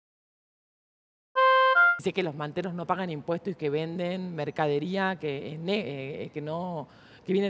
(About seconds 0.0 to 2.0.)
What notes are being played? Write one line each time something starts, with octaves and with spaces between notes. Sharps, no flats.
C5
F5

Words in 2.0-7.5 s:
sé que los manteros no pagan impuestos y que venden mercadería que, eh, que, no, que viene